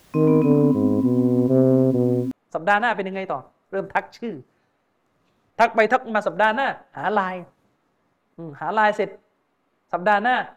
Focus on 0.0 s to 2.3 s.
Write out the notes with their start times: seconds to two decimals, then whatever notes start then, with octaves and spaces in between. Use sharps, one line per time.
0.14 D#3 C4
0.27 B3
0.42 D3 C4
0.74 G#2
1.04 B2
1.49 C3
1.94 B2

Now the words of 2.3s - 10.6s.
สัปดาห์หน้าเป็นยังไงต่อเริ่มทักชื่อทักไปทักมาสัปดาห์หน้าหาไลน์หาไลน์เสร็จสัปดาห์หน้า